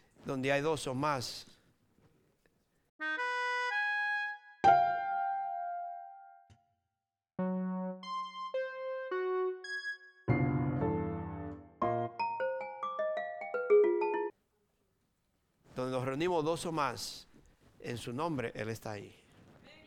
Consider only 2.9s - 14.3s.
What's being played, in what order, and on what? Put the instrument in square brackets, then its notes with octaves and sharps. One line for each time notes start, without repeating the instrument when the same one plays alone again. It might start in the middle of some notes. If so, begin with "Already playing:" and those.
[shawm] D#4
B4
G#5
[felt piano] F5 G5
[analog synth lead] F#3
C6
C5
F#4
G#6
[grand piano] F#1 C2 B2 D3 F4 C7
E2 G2 A4
A#2 A#3 D#5 C6
[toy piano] A#5
C5
G#5
D6
D#5
F5
G5
B4
G#4
F4
A5
E4